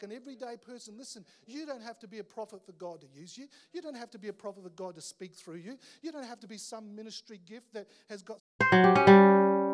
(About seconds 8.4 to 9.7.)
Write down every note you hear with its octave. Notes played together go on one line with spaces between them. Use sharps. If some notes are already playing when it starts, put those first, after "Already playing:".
C5
F#3
G4
C#4
G3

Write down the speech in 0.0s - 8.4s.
an everyday person. Listen, you don't have to be a prophet for God to use you, you don't have to be a prophet for God to speak through you, you don't have to be some ministry gift that has got